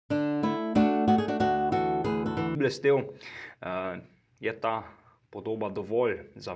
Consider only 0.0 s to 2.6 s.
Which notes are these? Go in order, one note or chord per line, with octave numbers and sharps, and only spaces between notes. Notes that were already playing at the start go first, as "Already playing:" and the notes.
D3 D4
A3 E4
A3 D4 F#4
A3 F#4
G#4
D4 F#4
D2 D4 F#4
E3 F#4 A4
D2 G#4 B4
F#4 A4
E3